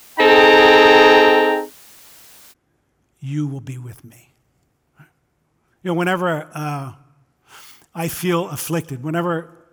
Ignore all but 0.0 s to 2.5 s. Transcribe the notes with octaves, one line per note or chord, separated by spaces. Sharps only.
C4 D#4 G#4 A4 G5 A#5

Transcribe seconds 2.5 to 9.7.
You will be with me. You know, whenever uh, I feel afflicted, whenever